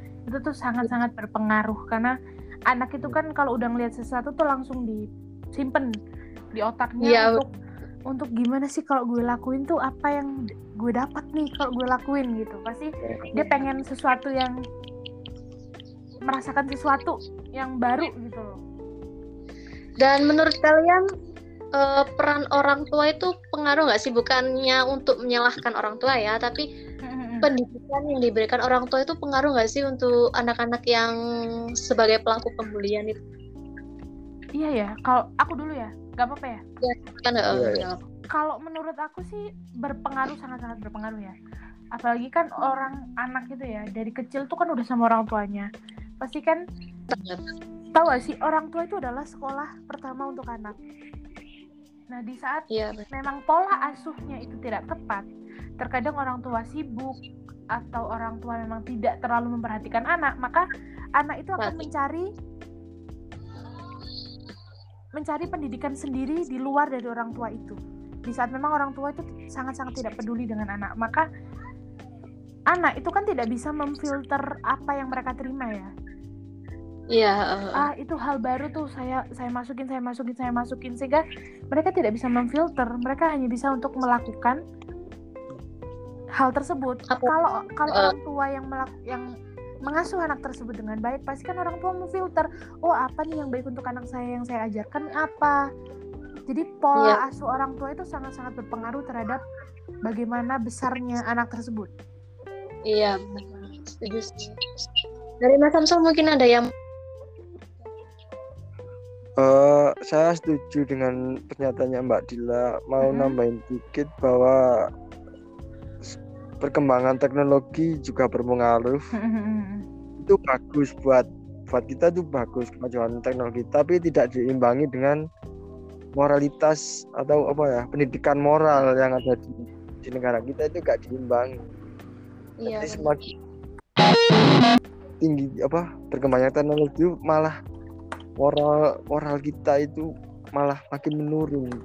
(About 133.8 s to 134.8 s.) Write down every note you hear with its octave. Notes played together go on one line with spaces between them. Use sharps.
E3 F#3 B3 D#5 F5 G#5
A#4
E3 G#3 A3 B3 A4
C#3 E3 C#4 D4 E4 F#4
B3 F5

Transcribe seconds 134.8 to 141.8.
tinggi apa perkembangan teknologi malah moral moral kita itu malah makin menurun.